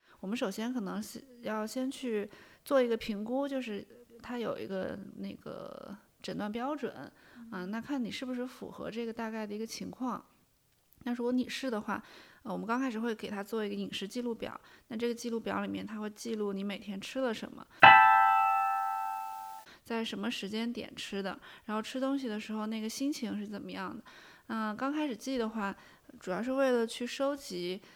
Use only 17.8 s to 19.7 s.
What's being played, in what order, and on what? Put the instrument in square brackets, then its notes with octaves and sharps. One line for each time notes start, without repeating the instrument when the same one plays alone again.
[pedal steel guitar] E5 G5 A5 B5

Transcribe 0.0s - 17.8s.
我们首先可能是要先去做一个评估，就是它有一个那个诊断标准啊，那看你是不是符合这个大概的一个情况。那如果你是的话，呃，我们刚开始会给他做一个饮食记录表，那这个记录表里面他会记录你每天吃了什么，